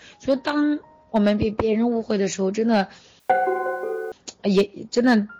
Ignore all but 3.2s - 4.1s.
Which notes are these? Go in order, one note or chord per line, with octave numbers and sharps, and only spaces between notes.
C5 F#5
F#4
C5
A4